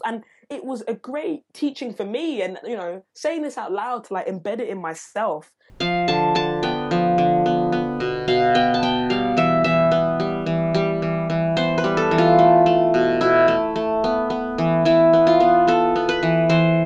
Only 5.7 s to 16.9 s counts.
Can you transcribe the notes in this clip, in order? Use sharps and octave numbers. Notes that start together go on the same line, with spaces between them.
F3 F5
D3 A5
D3 A5
B3 G5
F3
D3
B3
B3
B2
B2 F5
B3 G5
A5
B3 G5
G3 F5
E3 E5
E3 E5
B3
G3
E3
G3
E3
E3
B3 C5
B4
G3
A4
E3
F4
A3
A3
B2
B2 E4
A3
A3
B3
B3
E3
E3 E4
B3
F4
B3
B3 A4
B3
B4
E3
E3 C5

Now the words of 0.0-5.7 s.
And it was a great teaching for me and you know saying this out loud to like embed it in myself